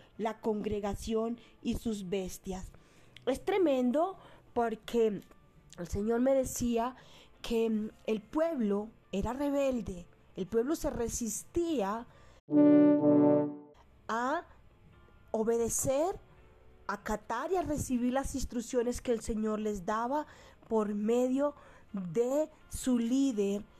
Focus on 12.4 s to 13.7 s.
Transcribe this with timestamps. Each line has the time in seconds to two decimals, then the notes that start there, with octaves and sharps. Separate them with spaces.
12.51 B2 D3 F#3 D4
12.99 B2 D3 F#3 D4